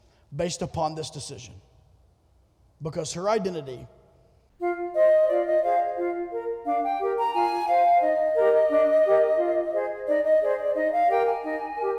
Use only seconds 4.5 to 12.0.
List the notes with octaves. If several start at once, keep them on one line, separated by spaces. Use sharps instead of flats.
F4
C5 D#5
F4 D5
D#5
G#4 C5 F5
F4
A#4
D4 F5
G5
G4 A#4
A#5
F4 G#5
C5 F5
D#4 D#5
G4 A#4
D4
G4 A#4
F4
G#4 C5
D#4 D5
D#5
G#4 C5 D5
D5
D#4 D#5
F5
G4 A#4 G5
G#5
D#4
G4 A#4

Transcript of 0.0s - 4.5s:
based upon this decision because her identity